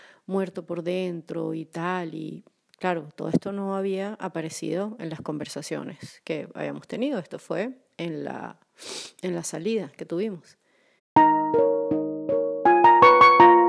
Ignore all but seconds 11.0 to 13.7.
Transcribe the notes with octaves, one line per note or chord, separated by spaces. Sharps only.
D#4 A#5
A#4 C#5
D#4
A#4 C#5
F4 G#5
A#5
B4 C#6
C#6
F4 A#5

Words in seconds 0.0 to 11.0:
muerto por dentro y tal, y Claro, todo esto no había aparecido en las conversaciones que habíamos tenido, esto fue en la, en la salida que tuvimos.